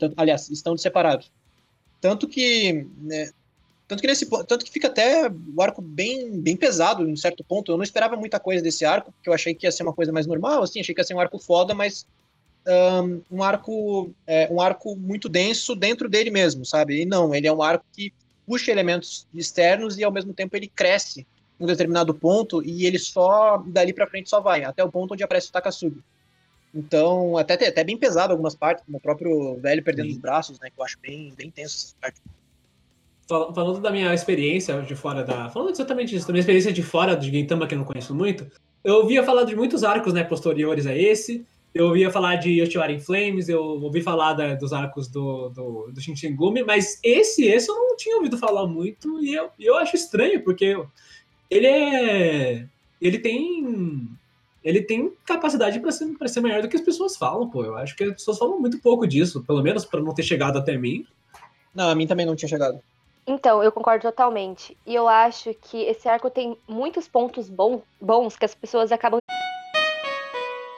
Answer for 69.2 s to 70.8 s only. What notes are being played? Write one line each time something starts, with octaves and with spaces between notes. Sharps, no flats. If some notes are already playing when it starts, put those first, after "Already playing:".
F#5
D#5
C#5
B4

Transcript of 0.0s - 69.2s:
Tanto, aliás, estão separados. Tanto que, né, tanto que nesse, tanto que fica até o arco bem, bem pesado em certo ponto. Eu não esperava muita coisa desse arco, porque eu achei que ia ser uma coisa mais normal, assim, achei que ia ser um arco foda, mas um, um arco é, um arco muito denso dentro dele mesmo, sabe? E não, ele é um arco que puxa elementos externos e ao mesmo tempo ele cresce em um determinado ponto e ele só dali para frente só vai até o ponto onde aparece o Takasugi. Então, até até bem pesado algumas partes, como o próprio velho perdendo Sim. os braços, né? Que eu acho bem, bem tenso essa parte. Falando da minha experiência de fora da. Falando exatamente disso, da minha experiência de fora do Gintama, que eu não conheço muito, eu ouvia falar de muitos arcos, né, posteriores a esse. Eu ouvia falar de Yoshiwara in Flames, eu ouvi falar da, dos arcos do, do, do Shinsengumi, mas esse, esse eu não tinha ouvido falar muito e eu, eu acho estranho, porque ele é. Ele tem. Ele tem capacidade para ser, ser maior do que as pessoas falam, pô. Eu acho que as pessoas falam muito pouco disso, pelo menos para não ter chegado até mim. Não, a mim também não tinha chegado. Então, eu concordo totalmente. E eu acho que esse arco tem muitos pontos bom, bons que as pessoas acabam